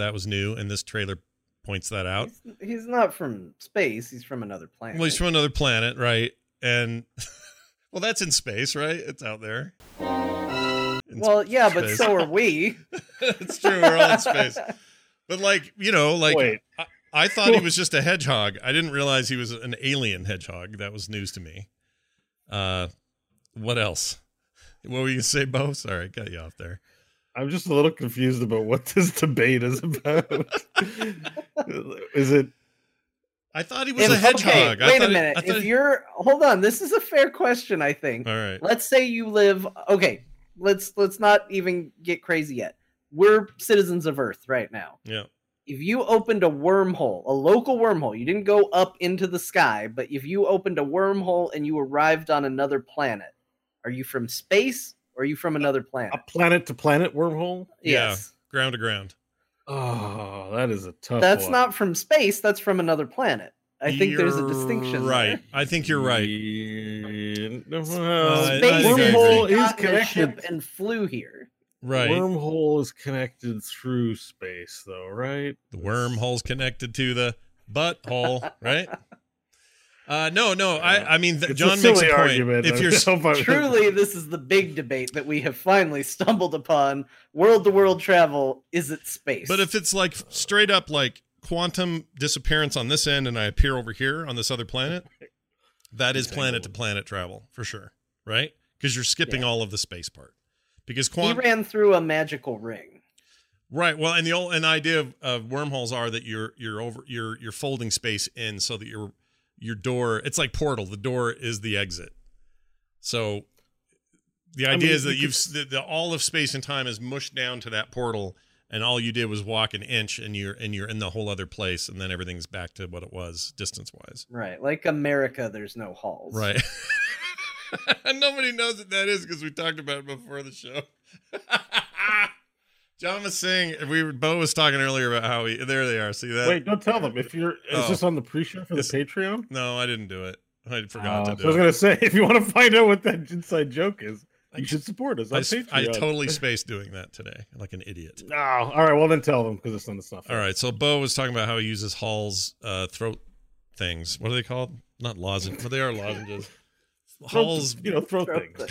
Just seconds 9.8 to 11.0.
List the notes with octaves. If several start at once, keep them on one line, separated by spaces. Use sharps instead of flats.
F#2 C4 D#4
C3 B5 E6 F6